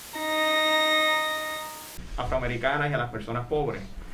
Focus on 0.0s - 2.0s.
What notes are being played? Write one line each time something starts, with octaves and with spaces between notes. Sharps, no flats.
D#4 A#6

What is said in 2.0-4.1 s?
afroamericanas y a las personas pobres.